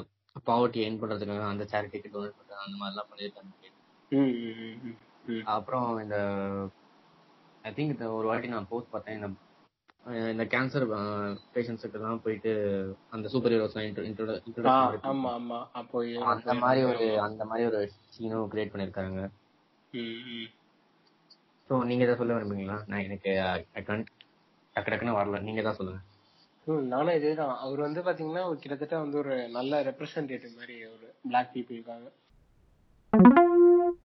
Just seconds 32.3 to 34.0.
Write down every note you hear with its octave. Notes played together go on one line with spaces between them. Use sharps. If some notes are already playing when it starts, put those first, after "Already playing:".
A3
F#3
B3
C#4
F4